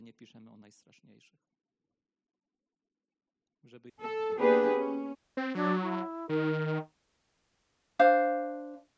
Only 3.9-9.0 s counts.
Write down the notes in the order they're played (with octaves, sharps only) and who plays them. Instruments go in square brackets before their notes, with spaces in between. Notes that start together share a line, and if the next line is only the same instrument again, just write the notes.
[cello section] A4
A#3 B3 D4 G4 G#4 B4
C#4
[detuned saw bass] C4
[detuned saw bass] F#3 [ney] D4
[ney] E4
[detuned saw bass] D#3 [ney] A#4
[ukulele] D4 C5 F5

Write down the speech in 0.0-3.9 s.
nie piszemy o najstraszniejszych. Żeby